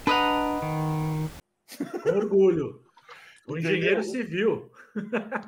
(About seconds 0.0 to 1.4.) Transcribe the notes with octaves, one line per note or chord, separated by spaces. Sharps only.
D4 B4 D#5 F#5 A#5
D#3